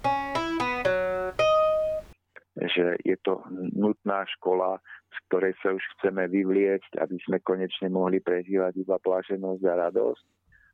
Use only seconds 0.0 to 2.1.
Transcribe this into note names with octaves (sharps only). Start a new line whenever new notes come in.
C#4
E4
B3
F#3
D#5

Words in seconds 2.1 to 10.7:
že je to nutná škola, z ktorej sa už chceme vyvliecť, aby sme konečne mohli prežívať iba pláženosť a radosť.